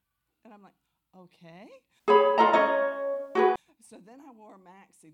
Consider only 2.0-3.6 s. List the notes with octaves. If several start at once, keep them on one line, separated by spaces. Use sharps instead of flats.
G#4 C#5 B5
F4 A4 D#5 A#5
C#4 C#5 D#5
F#4 G#4 B4